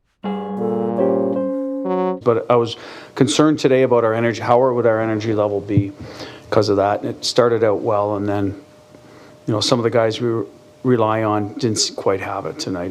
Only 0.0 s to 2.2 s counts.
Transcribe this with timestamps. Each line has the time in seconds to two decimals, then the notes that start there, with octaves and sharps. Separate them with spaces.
0.24 G2 G3 G#4
0.58 A#2 A4
0.98 C#4 G4 C5 C#5
1.36 C5
1.85 F#3